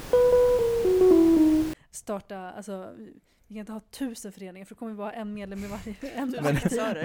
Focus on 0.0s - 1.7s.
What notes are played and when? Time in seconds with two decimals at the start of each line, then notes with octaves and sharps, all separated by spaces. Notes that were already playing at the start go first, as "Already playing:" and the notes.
0.13 B4
0.33 B4
0.59 A#4
0.85 F#4
1.01 F#4
1.11 E4
1.37 D#4